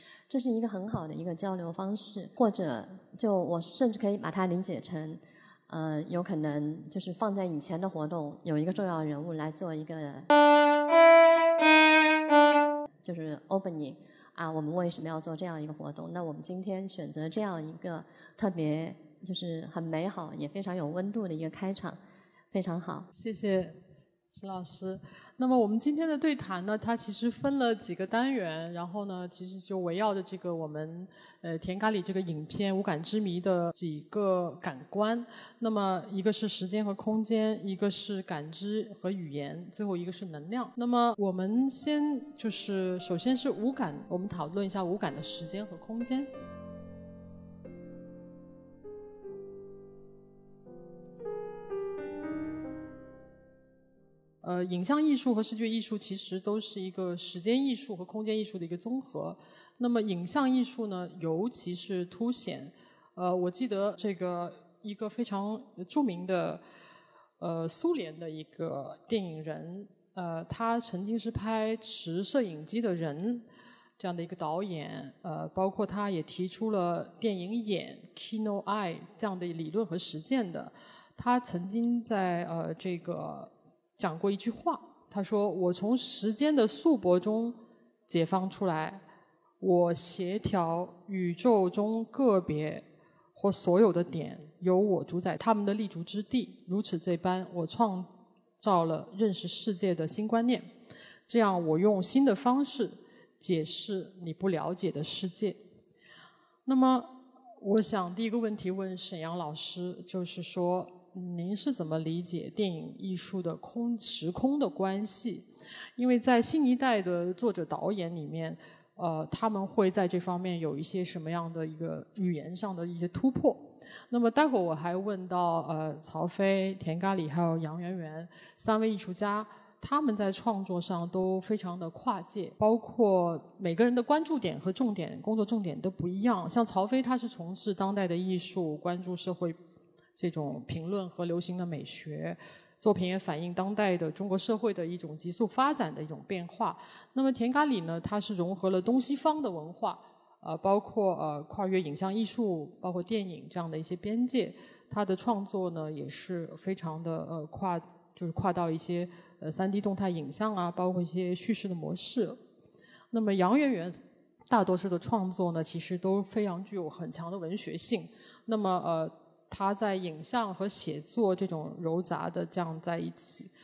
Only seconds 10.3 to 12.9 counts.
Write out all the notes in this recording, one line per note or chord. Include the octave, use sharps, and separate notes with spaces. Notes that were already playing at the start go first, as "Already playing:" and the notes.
Already playing: D4
E4
D#4
D4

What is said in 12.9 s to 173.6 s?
就是 opening 啊，我们为什么要做这样一个活动？那我们今天选择这样一个特别就是很美好也非常有温度的一个开场，非常好，谢谢。石老师，那么我们今天的对谈呢，它其实分了几个单元，然后呢，其实就围绕着这个我们呃田咖喱这个影片《无感之谜》的几个感官。那么一个是时间和空间，一个是感知和语言，最后一个是能量。那么我们先就是首先是无感，我们讨论一下无感的时间和空间。呃，影像艺术和视觉艺术其实都是一个时间艺术和空间艺术的一个综合。那么，影像艺术呢，尤其是凸显。呃，我记得这个一个非常著名的呃苏联的一个电影人，呃，他曾经是拍持摄影机的人这样的一个导演。呃，包括他也提出了电影眼 （kino eye） 这样的理论和实践的。他曾经在呃这个。讲过一句话，他说：“我从时间的束缚中解放出来，我协调宇宙中个别或所有的点，由我主宰他们的立足之地。如此这般，我创造了认识世界的新观念。这样，我用新的方式解释你不了解的世界。”那么，我想第一个问题问沈阳老师，就是说。您是怎么理解电影艺术的空时空的关系？因为在新一代的作者导演里面，呃，他们会在这方面有一些什么样的一个语言上的一些突破？那么待会儿我还问到，呃，曹飞、田咖喱还有杨圆圆三位艺术家，他们在创作上都非常的跨界，包括每个人的关注点和重点工作重点都不一样。像曹飞，他是从事当代的艺术，关注社会。这种评论和流行的美学作品也反映当代的中国社会的一种急速发展的一种变化。那么田咖喱呢？它是融合了东西方的文化，呃，包括呃跨越影像艺术，包括电影这样的一些边界。他的创作呢也是非常的呃跨，就是跨到一些呃三 D 动态影像啊，包括一些叙事的模式。那么杨圆圆大多数的创作呢，其实都非常具有很强的文学性。那么呃。他在影像和写作这种糅杂的这样在一起。